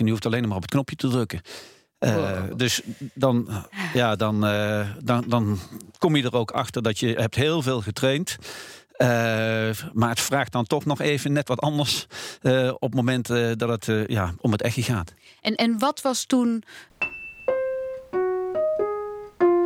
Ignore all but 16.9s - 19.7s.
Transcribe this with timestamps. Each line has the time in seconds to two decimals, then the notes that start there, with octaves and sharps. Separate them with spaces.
17.02 E7
17.48 C5
18.13 F#4
18.55 D#5
18.79 G#4
19.40 F4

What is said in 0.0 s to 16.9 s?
die hoeft alleen maar op het knopje te drukken. Uh, dus dan, ja, dan, uh, dan, dan kom je er ook achter dat je hebt heel veel getraind. Uh, maar het vraagt dan toch nog even net wat anders op het moment dat het ja, om het echtje gaat. En, en wat was toen